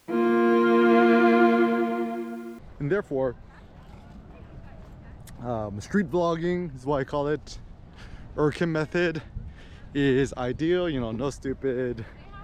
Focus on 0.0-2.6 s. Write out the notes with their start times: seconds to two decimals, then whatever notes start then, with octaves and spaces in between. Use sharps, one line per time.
0.10 A#3 F4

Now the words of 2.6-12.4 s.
And therefore um, street vlogging is what I call it. Eric Kim method is ideal you know no stupid